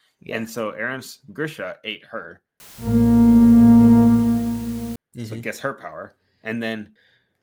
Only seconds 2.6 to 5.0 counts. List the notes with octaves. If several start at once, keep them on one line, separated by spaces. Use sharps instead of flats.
A1 A#3